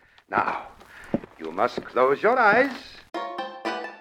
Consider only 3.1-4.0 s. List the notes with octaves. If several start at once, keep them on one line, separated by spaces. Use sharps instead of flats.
F4 A#4 C#5
C5 G5 A5
D4 G4 B4 F#5 G#5
A5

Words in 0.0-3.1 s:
Now, you must close your eyes.